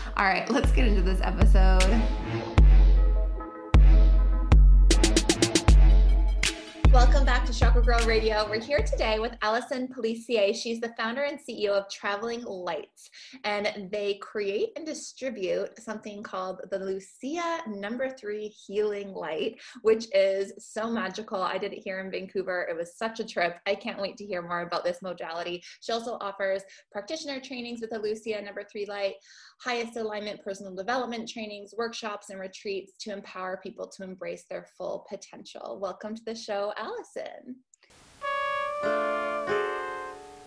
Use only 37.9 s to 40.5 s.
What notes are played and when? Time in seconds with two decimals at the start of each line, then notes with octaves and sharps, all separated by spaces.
38.23 C#5 D5
38.83 A3 D4 F4
39.47 F#4 G#4 A4 C5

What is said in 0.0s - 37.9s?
All right, let's get into this episode. Welcome back to Chakra Girl Radio. We're here today with Allison Pelletier. She's the founder and CEO of Traveling Lights, and they create and distribute something called the Lucia Number Three Healing Light, which is so magical. I did it here in Vancouver. It was such a trip. I can't wait to hear more about this modality. She also offers practitioner trainings with the Lucia Number Three Light, highest alignment personal development trainings, workshops, and retreats to empower people to embrace their full potential. Welcome to the show, Allison.